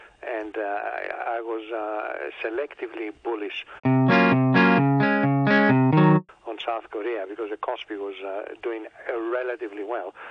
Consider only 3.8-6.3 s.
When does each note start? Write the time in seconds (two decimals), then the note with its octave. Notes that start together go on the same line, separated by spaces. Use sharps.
3.85 C3
4.08 F#3 A#3 C#4 F4
4.31 C3
4.54 F#3 A#3 C#4 F4
4.78 C#3
5.00 G#3 C#4
5.23 C#3
5.47 G#3 C#4
5.69 C3
5.93 D#3 F#3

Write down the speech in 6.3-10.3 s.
on South Korea because the Kospi was uh, doing relatively well.